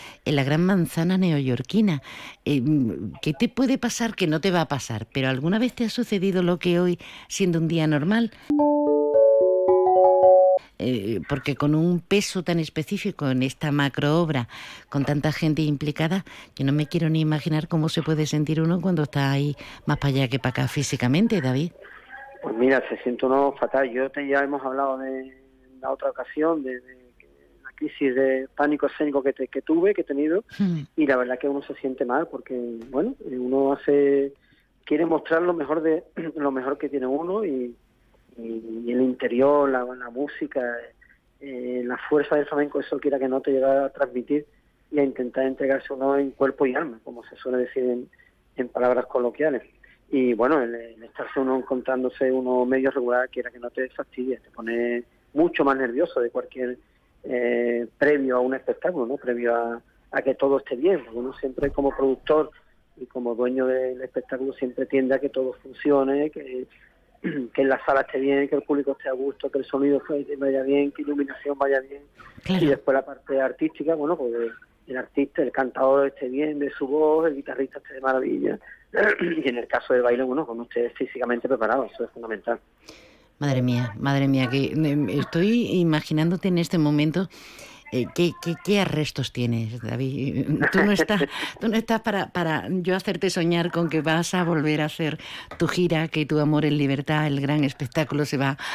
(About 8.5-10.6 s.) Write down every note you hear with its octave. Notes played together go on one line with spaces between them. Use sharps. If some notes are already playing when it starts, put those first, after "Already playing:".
Already playing: D4
D5 A5
A4
C#5
F#4
F#4 G#5
F#5
C#5
G#5
C#5 F#5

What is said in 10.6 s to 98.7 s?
eh, porque con un peso tan específico en esta macro obra, con tanta gente implicada, yo no me quiero ni imaginar cómo se puede sentir uno cuando está ahí más para allá que para acá físicamente, David. Pues mira, se siente uno fatal. Yo te, ya hemos hablado de la otra ocasión, de, la crisis de pánico escénico que, que tuve, que he tenido, hmm. y la verdad que uno se siente mal porque, bueno, uno hace quiere mostrar lo mejor de lo mejor que tiene uno y, y, el interior, la, la música, eh, la fuerza del flamenco, eso quiera que no te llega a transmitir y a intentar entregarse uno en cuerpo y alma, como se suele decir en, en palabras coloquiales. Y bueno, el, estarse uno encontrándose uno medio regular, quiera que no te fastidie, te pone mucho más nervioso de cualquier eh, previo a un espectáculo, ¿no? Previo a, a que todo esté bien, porque uno siempre como productor y como dueño del espectáculo siempre tiende a que todo funcione, que que en la sala esté bien, que el público esté a gusto, que el sonido vaya bien, que iluminación vaya bien. Y después la parte artística, bueno, pues el artista, el cantador esté bien de su voz, el guitarrista esté de maravilla. y en el caso del baile, bueno, con ustedes físicamente preparados, eso es fundamental. Madre mía, madre mía, que estoy imaginándote en este momento Eh, ¿qué, qué, arrestos tienes, David? Tú no estás, tú no estás para, para yo hacerte soñar con que vas a volver a hacer tu gira, que tu amor en libertad, el gran espectáculo se va